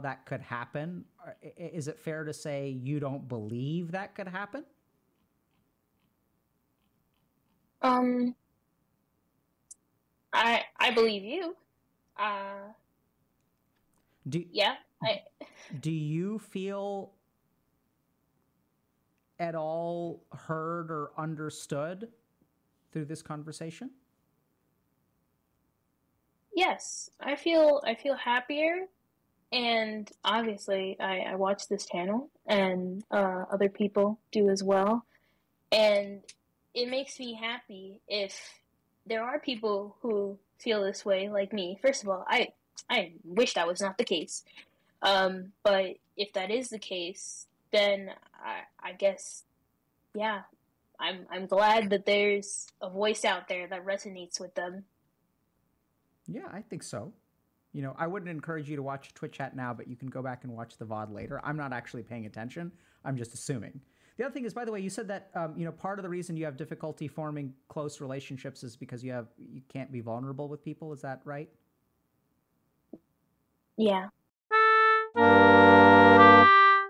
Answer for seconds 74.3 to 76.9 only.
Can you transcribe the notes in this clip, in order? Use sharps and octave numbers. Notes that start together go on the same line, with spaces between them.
A4
G2 A#3 D4 A#4
G4